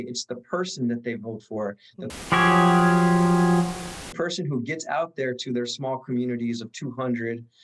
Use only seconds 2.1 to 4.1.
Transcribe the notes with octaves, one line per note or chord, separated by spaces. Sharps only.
F3 F#3 G4 G#4 C#5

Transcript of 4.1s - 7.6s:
person who gets out there to their small communities of 200